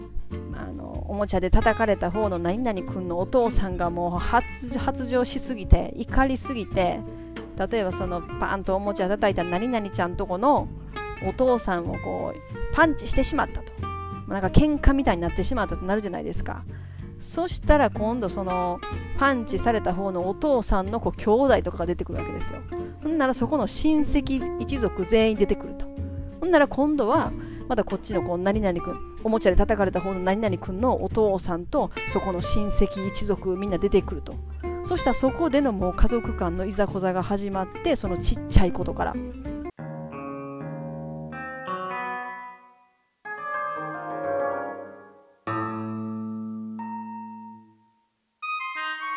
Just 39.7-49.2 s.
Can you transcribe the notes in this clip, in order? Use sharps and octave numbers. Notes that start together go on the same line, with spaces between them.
D#2
C#3
D#2
C4
F#3
B3
G#4
D5
C5
D#3
F4
C#3
G2
C#4
A#4
A2 D6 E6
A#5
D#6
C6
D#4
C#6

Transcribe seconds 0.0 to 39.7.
あのおもちゃで叩かれた方の何々君のお父さんがもう発発情しすぎて怒りすぎて例えばそのパンとおもちゃ叩いた何々ちゃんとこのお父さんをこうパンチしてしまったと。なんか喧嘩みたいになってしまったとなるじゃないですか。そしたら今度そのパンチされた方のお父さんのこう兄弟とかが出てくるわけですよ。ほんならそこの親戚一族全員出てくると。ほんなら今度はまたこっちのこう何々君おもちゃで叩かれた方の何々君のお父さんとそこの親戚一族みんな出てくると。そしたらそこでのもう家族間のいざこざが始まってそのちっちゃいことから。